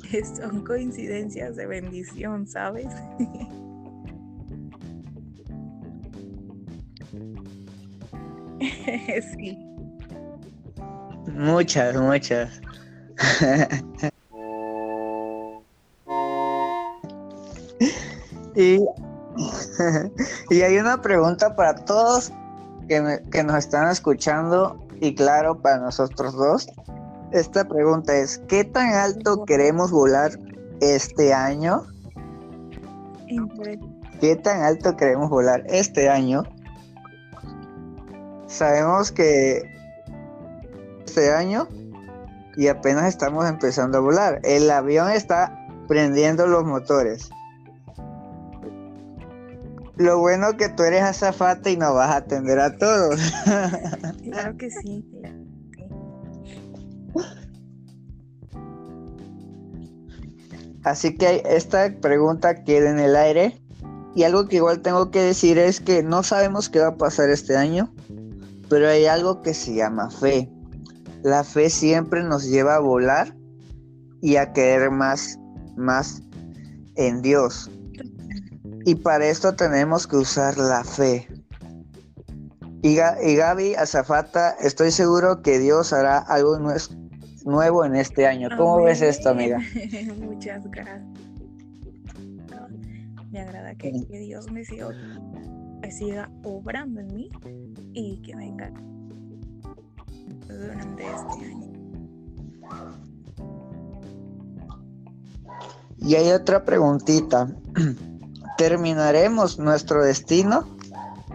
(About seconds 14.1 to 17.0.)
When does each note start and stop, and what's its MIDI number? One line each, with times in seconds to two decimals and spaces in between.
14.33 15.60 45
14.33 15.54 81
16.08 16.71 49
16.08 16.99 65
16.08 16.97 82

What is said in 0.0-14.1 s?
son coincidencias de bendición, ¿sabes? sí. Muchas, muchas.